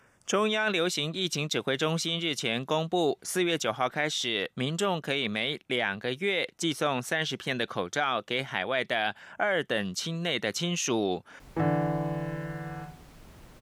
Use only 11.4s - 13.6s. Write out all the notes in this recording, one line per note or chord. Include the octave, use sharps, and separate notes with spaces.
D3 E3